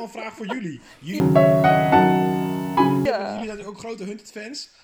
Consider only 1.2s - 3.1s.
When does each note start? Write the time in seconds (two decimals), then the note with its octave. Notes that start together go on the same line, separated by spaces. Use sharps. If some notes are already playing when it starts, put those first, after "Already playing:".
Already playing: D#2 C#3 F#3
1.35 C#5 E5
1.64 D#5 F#5
1.92 F#2 D#3 F#3 F#5 A5
2.77 C#3 F#3 G#5 B5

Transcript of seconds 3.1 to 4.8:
Ja. hebben- jullie zijn ook grote Hunted-fans.